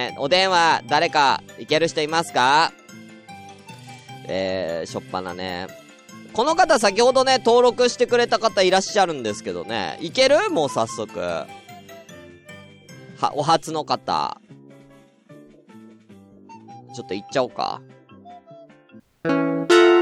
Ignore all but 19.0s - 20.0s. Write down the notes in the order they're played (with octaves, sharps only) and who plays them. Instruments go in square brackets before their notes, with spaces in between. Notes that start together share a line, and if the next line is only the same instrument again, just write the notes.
[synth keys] E3 C#4
F4 A4 E5 F#5 A#5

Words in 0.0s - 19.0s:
ね、お電話、誰か、いける人いますか？えー、しょっぱなね。この方先ほどね、登録してくれた方いらっしゃるんですけどね。いける？もう早速。は、お初の方。ちょっと行っちゃおうか。